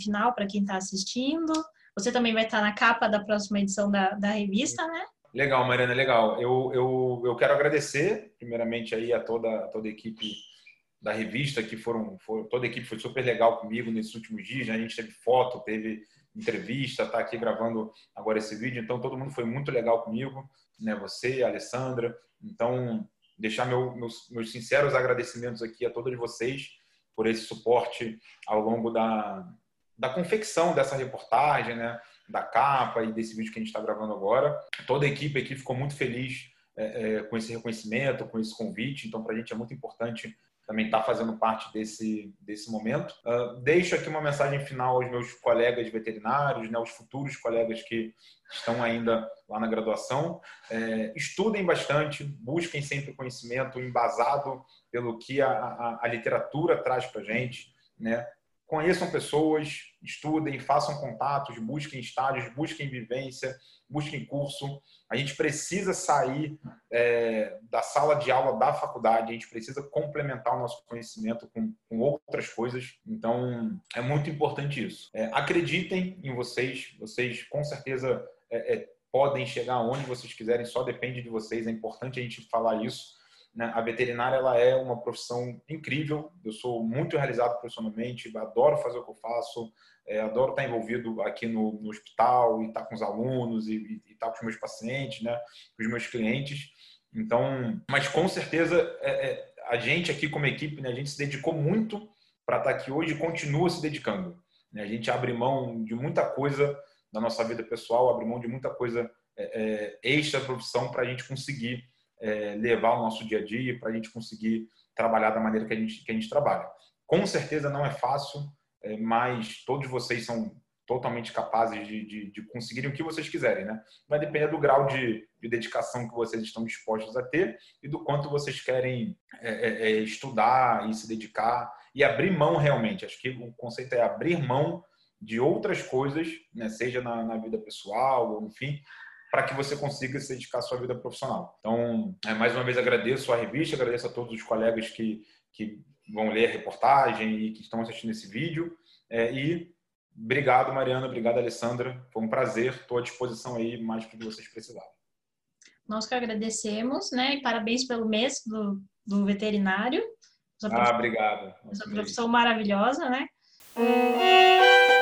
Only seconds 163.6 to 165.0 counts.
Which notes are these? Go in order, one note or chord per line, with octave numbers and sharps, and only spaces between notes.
A#3 B3
F#4 F5
B4 G5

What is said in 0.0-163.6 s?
final para quem está assistindo, você também vai estar tá na capa da próxima edição da, da revista, né? Legal, Mariana, legal. Eu, eu, eu quero agradecer, primeiramente, aí a toda, toda a equipe da revista, que foram, foram, toda a equipe foi super legal comigo nesses últimos dias. Né? A gente teve foto, teve entrevista, está aqui gravando agora esse vídeo. Então, todo mundo foi muito legal comigo, né? Você, a Alessandra. Então, deixar meu, meus, meus sinceros agradecimentos aqui a todos vocês por esse suporte ao longo da, da confecção dessa reportagem, né? Da capa e desse vídeo que a gente está gravando agora. Toda a equipe aqui ficou muito feliz é, é, com esse reconhecimento, com esse convite. Então, para a gente é muito importante também está fazendo parte desse, desse momento. Uh, deixo aqui uma mensagem final aos meus colegas veterinários, né, aos futuros colegas que estão ainda lá na graduação. É, estudem bastante, busquem sempre conhecimento embasado pelo que a, a, a literatura traz para a gente, né? Conheçam pessoas, estudem, façam contatos, busquem estágios, busquem vivência, busquem curso. A gente precisa sair é, da sala de aula da faculdade, a gente precisa complementar o nosso conhecimento com, com outras coisas. Então, é muito importante isso. É, acreditem em vocês, vocês com certeza é, é podem chegar onde vocês quiserem, só depende de vocês. É importante a gente falar isso. Né? A veterinária ela é uma profissão incrível. Eu sou muito realizado profissionalmente, adoro fazer o que eu faço, é, adoro estar envolvido aqui no, no hospital e estar com os alunos e, e, estar com os meus pacientes, né? com os meus clientes. Então, mas com certeza é, é, a gente aqui como equipe, né, a gente se dedicou muito para estar aqui hoje e continua se dedicando. Né? A gente abre mão de muita coisa da nossa vida pessoal, abre mão de muita coisa é, é extra profissão para a gente conseguir é, levar o nosso dia a dia, para a gente conseguir trabalhar da maneira que a gente, que a gente trabalha. Com certeza não é fácil, é, mas todos vocês são totalmente capazes de, de, de, o que vocês quiserem, né? Vai depender do grau de, de, dedicação que vocês estão dispostos a ter e do quanto vocês querem é, é, é estudar e se dedicar e abrir mão realmente. Acho que o conceito é abrir mão de outras coisas, né? seja na, na vida pessoal, enfim, para que você consiga se dedicar à sua vida profissional. Então, é, mais uma vez agradeço a revista, agradeço a todos os colegas que, que vão ler a reportagem e que estão assistindo esse vídeo. É, e obrigado, Mariana, obrigado, Alessandra. Foi um prazer, estou à disposição aí mais para que vocês precisarem. Nós que agradecemos, né? E parabéns pelo mês do, do veterinário. ah, obrigado. Essa profissão maravilhosa, né?